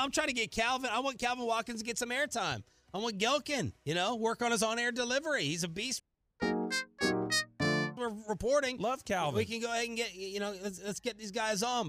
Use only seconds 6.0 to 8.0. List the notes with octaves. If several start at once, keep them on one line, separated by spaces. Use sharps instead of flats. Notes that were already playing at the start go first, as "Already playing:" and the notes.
F#3 A#3 D#4 G#4 A#4
C5
A#2 F#3 A#3 D#4 G4 C#5
D#5
D3 F3 A3 D5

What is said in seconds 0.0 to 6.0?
I'm trying to get Calvin. I want Calvin Watkins to get some airtime. I want Gehlken. You know, work on his on-air delivery. He's a beast.